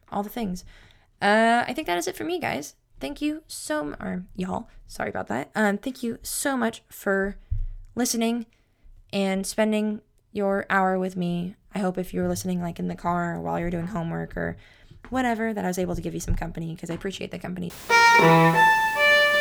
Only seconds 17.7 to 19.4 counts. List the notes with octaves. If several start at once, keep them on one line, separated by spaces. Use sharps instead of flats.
A#4
E3
A5
D5